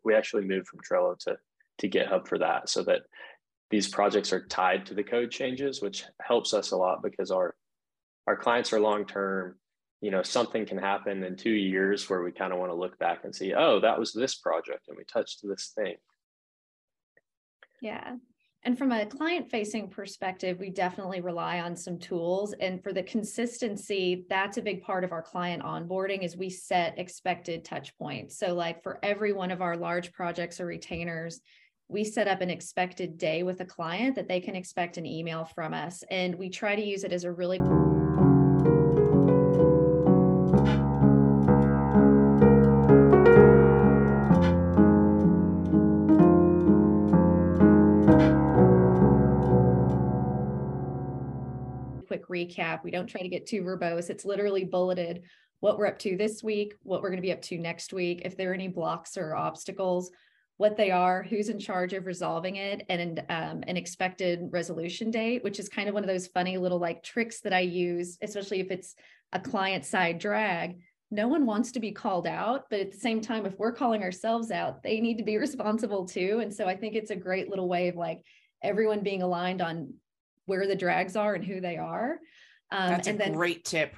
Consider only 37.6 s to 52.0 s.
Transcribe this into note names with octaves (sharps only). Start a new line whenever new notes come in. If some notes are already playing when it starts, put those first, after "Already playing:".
Already playing: D#2 C#3 F#3
D#2
C#3 F#3
D#2 A#4
G#4
C#3 F#3
B4
D#2 B4
C#3 F#3
C#2
C#3 G#3
C#2
C#3 G#3
C#2 A#4
C#3 G#3 G#4
F#4
A#4
C#2 G#4
C#3 G#3
F2
D#3 G#3
F2
D#3 G#3
D#4
F2 F4
D#3 G#3
F2
D#3 G#3
C#2 D#4
B2 F#3
C#2
B2 F#3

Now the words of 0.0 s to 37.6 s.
We actually moved from Trello to, to GitHub for that so that these projects are tied to the code changes, which helps us a lot because our our clients are long term. You know, something can happen in two years where we kind of want to look back and see, oh, that was this project and we touched this thing. Yeah. And from a client facing perspective, we definitely rely on some tools. And for the consistency, that's a big part of our client onboarding is we set expected touch points. So like for every one of our large projects or retainers, we set up an expected day with a client that they can expect an email from us. And we try to use it as a really